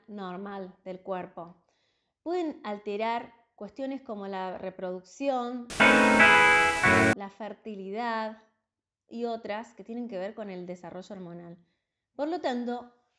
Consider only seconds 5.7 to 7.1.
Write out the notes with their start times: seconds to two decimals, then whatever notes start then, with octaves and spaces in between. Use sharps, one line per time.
5.80 A3 C4 C#4 D#4 A#4 B4
6.20 E4 G#4 B4
6.83 F#2 A2 E3 E4 F#4